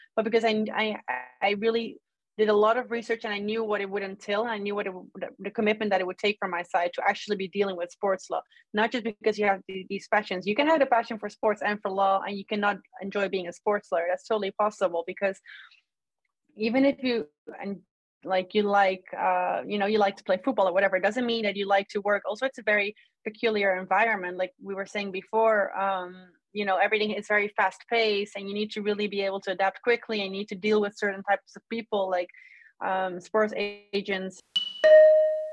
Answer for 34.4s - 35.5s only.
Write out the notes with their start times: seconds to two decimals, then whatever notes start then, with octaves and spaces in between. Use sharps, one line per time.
34.56 F#7
34.84 D#5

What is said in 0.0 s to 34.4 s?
but because i i, I really did a lot of research and I knew what it would entail. And I knew what it, the commitment that it would take from my side to actually be dealing with sports law. Not just because you have these passions. You can have a passion for sports and for law, and you cannot enjoy being a sports lawyer. That's totally possible because even if you and like you like uh, you know you like to play football or whatever it doesn't mean that you like to work. Also it's a very peculiar environment like we were saying before um, you know everything is very fast paced and you need to really be able to adapt quickly and need to deal with certain types of people like um, sports agents.